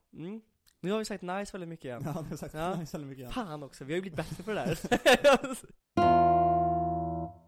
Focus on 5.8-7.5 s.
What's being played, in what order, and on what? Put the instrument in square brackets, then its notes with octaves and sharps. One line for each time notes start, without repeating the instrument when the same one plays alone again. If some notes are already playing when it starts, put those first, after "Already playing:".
[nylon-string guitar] E2 F4